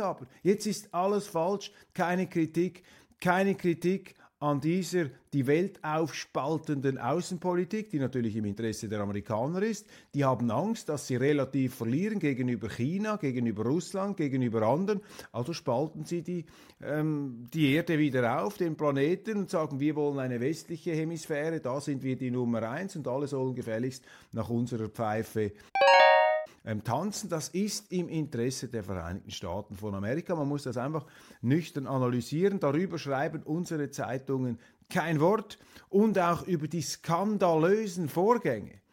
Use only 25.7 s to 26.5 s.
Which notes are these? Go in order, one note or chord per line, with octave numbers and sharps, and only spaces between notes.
G5
C#5
A#5
F#5
D#5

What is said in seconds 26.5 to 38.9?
ähm, tanzen. Das ist im Interesse der Vereinigten Staaten von Amerika. Man muss das einfach nüchtern analysieren. Darüber schreiben unsere Zeitungen kein Wort. Und auch über die skandalösen Vorgänge.